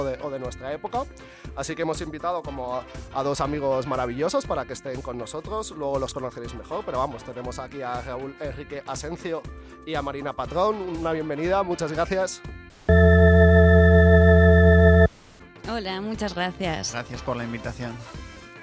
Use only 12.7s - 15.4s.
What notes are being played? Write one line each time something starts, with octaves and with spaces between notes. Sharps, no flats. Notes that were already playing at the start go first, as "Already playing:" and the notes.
E2 F3 A4 E5 A6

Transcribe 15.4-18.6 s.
Hola, muchas gracias. Gracias por la invitación.